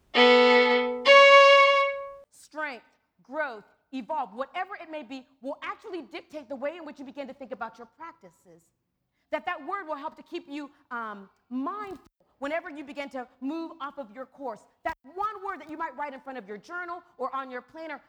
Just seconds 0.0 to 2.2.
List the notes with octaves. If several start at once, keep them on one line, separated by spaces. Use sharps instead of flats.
B3 A4
C#5 C#6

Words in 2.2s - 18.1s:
strength, growth, evolve, whatever it may be, will actually dictate the way in which you begin to think about your practices. That that word will help to keep you um, mindful whenever you begin to move off of your course. That one word that you might write in front of your journal or on your planner